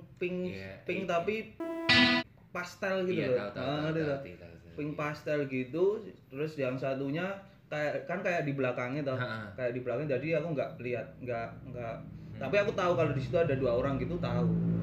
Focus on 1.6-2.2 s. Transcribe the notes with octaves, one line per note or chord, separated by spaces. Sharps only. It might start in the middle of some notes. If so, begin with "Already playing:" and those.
Already playing: E4
B3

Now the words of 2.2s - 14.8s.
pastel gitu Iya, loh. tahu, tahu, Ah, tahu, tahu, tahu, tahu, tahu. Pink pastel gitu, terus yang satunya kayak kan kayak di belakangnya. Ha-ha. Kayak di belakang jadi aku nggak lihat, nggak nggak Hmm. tapi aku tahu kalau di situ ada dua orang gitu tahu.